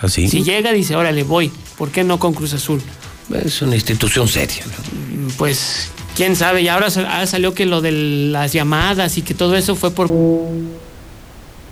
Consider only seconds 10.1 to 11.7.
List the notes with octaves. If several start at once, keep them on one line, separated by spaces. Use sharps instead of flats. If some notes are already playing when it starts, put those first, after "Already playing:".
Already playing: E3